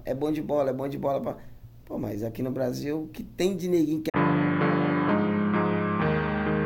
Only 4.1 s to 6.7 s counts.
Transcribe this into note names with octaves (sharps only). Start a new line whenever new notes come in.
G1 G2 D3 F3
G1 G2 D3 F3
G#2 F3 G#3 D#4
G#2 F3 G#3 D#4
D#2 D#3 G#3
D#3 G#3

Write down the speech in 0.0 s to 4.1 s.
é bom de bola, é bom de bola. Pra... Pô, mas aqui no Brasil, o que tem de neguinho que